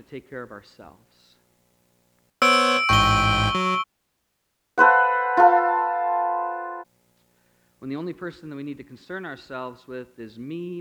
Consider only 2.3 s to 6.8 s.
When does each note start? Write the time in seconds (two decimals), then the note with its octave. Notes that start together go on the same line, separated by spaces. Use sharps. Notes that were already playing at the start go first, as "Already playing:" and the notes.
2.42 B3 C5 C#5 E6 D7
2.89 A1 G#2 G5 C#6 G7
3.55 F#3
4.78 A4 B4 C5 F#5
5.37 F4 A4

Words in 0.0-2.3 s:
take care of ourselves.